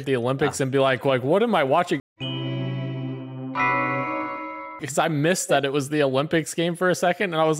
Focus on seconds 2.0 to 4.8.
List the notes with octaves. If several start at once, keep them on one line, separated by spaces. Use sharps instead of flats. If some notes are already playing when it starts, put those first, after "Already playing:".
C3 F#3 C#4 E4 D#7 F#7 G7
D4 D#4 F#4 B4 C#5 B5 E6 C7